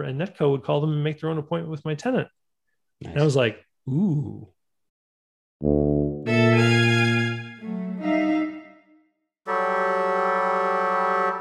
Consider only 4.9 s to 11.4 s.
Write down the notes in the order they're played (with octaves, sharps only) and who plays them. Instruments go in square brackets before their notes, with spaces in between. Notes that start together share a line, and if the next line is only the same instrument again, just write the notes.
[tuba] D2
[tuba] A#2 [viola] A4 E5
[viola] F5 G#5
[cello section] F#3 A3
G3 D#4 E5 F5
[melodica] F#3 G3 G4 A4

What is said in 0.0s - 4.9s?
And Netco would call them and make their own appointment with my tenant. Nice. And I was like, ooh,